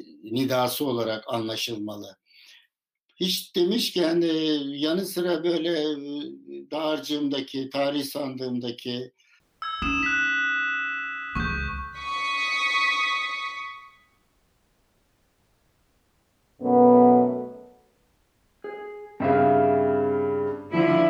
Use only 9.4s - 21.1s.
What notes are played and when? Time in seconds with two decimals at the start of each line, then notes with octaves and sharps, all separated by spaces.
9.62 E6 G#6
9.82 C#4 D#4 D#6 E7
10.03 F#6 B6
11.35 C#2 E3 C#6 G6
11.97 C#6 D#6 B6
16.62 F#2 B2 A3 B3
18.64 G#4
19.20 G2 C#3 C4 E5 F5
20.72 D3 F3 E4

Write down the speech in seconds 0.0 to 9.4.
nidası olarak anlaşılmalı. Hiç demişken e, yanı sıra böyle e, dağarcığımdaki, tarih sandığımdaki